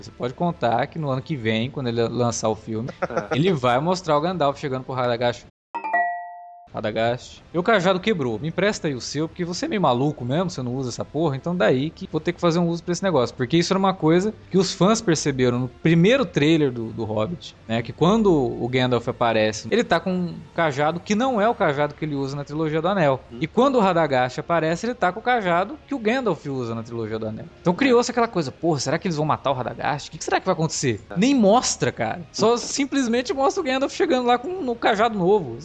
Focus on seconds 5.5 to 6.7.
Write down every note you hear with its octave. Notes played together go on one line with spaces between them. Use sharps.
A#5
A5
F5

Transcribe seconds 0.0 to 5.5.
Você pode contar que no ano que vem, quando ele lançar o filme, ele vai mostrar o Gandalf chegando pro Radagast.